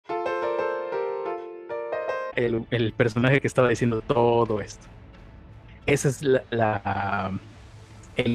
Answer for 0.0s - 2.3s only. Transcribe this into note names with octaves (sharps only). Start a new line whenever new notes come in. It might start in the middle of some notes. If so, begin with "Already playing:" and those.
F4 A4
A4 C5
A#4 D5
A4 C5
G4 A#4
F4 A4
A#4 D5
C5 D#5
C5 D#5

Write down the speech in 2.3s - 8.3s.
el personaje que estaba diciendo todo esto. Ese es la, el